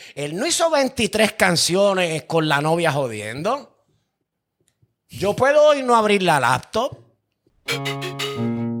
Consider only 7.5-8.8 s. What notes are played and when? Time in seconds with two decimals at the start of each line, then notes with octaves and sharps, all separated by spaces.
7.68 C#3 A#4
7.86 G#4
8.02 F#4
8.20 G#4
8.36 A#2